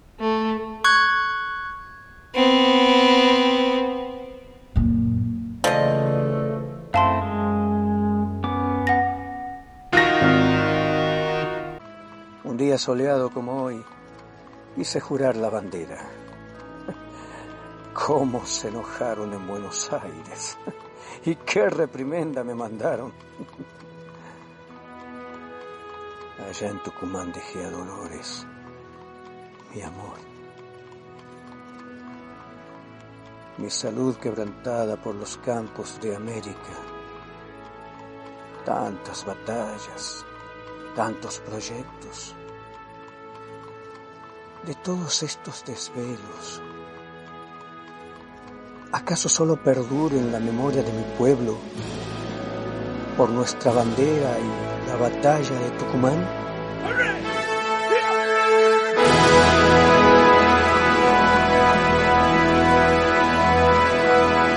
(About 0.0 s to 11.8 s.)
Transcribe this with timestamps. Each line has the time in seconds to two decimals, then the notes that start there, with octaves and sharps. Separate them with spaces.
0.20 A3
0.84 C#6 F#6 G#6
2.35 B3 C4
4.76 F#2 A#2
5.64 C#3 E3 F3 A3 D5 D#5
6.94 F#2 A3 C4 E4 F5 A5 C6
7.22 G#3
8.44 B3 C#4 D6
8.87 F#5 A#6
9.93 D#3 D#4 F4 F#4 A#6
10.21 G#1 F6